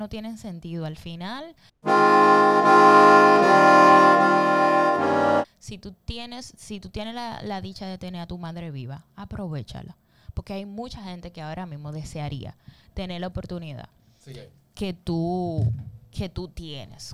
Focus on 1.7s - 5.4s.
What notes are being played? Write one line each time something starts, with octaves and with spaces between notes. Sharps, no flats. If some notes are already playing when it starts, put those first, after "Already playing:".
D#3 G#3 C4 F4
D#3 G#3 C4 F4
D#3 G3 C4 F4
D#3 G3 C4 F4
G2 D#3 G3 A#3 C#4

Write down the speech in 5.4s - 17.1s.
si tú tienes, si tú tienes la, dicha de tener a tu madre viva, aprovechala. Porque hay mucha gente que ahora mismo desearía tener la oportunidad que tú que tú tienes